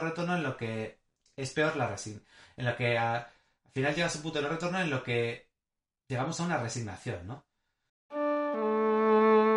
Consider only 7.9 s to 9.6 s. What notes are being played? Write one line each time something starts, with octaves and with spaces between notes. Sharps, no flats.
D4
A3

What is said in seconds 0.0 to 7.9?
retorno en lo que es peor la resignación. En lo que al final llegas a un punto de retorno en lo que llegamos a una resignación, ¿no?